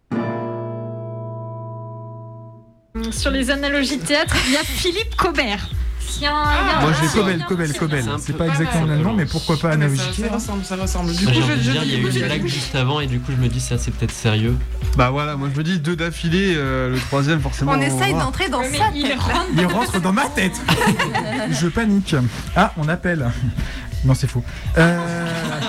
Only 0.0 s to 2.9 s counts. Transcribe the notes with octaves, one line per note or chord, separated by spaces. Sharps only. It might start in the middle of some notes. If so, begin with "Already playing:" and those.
A#2 G#3 A#3 E4 D5